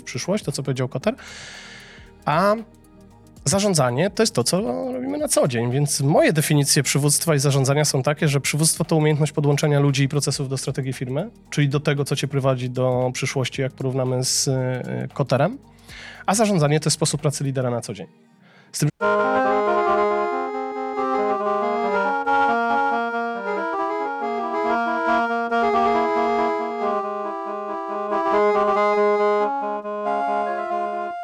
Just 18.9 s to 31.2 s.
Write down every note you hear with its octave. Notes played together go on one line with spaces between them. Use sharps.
G#3 A#4
C4 A#4
C5
G#3 G4
G#4
F4 A#4
G#4
G#3 G4
G#4
F4
C4
C4
C4
C4 G4
G#4
G#3
G4
G#3
G4
A#3 G#4
G3
A#4
C#4
C#4 A#4
A#3
C#4
A#3
A#3
G3
G#4
E4 A#4
G4
E4
G#4
C#4 A#4
A#3 G#4
G4
E4
G#4
A#3
A#4
E4
A#3
A#3
A#3 A#4
G#4
A#3 G4
G#4
E4
A#3
E4
A#3
G#3 G4
G#3
E4
G#3
E4
G#3
E4 G4
G4
G#3 G#4
G#3 G4
G4
G#3 G#4
G#3
G#3
C#4
G#3
G#3
C#4 F5
G#3
F4 C#5
E5
G#3 F5
F4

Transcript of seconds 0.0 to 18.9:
w przyszłość, to co powiedział Koter. A zarządzanie to jest to, co robimy na co dzień, więc moje definicje przywództwa i zarządzania są takie, że przywództwo to umiejętność podłączenia ludzi i procesów do strategii firmy, czyli do tego, co cię prowadzi do przyszłości, jak porównamy z y, Koterem, a zarządzanie to jest sposób pracy lidera na co dzień. Z tym,